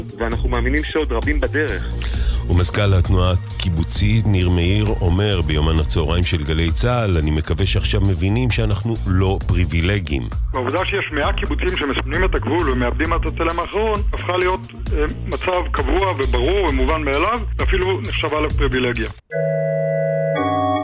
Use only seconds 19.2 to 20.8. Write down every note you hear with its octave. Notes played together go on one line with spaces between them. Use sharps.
D#3 B4 C#5 E5
G2 C#4 G4 D#5 F#5 C#6